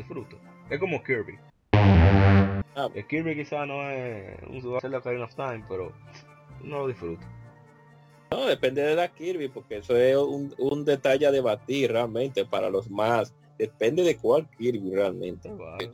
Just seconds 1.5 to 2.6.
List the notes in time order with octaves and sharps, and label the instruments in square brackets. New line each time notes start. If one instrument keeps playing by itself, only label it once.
[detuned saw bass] G#2
G2
E2
G2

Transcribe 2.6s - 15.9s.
Ah. El Kirby quizá no es un Zelda Ocarina of Time, pero no lo disfruto. No, depende de la Kirby, porque eso es un, un detalle a debatir realmente para los más. Depende de cuál Kirby realmente.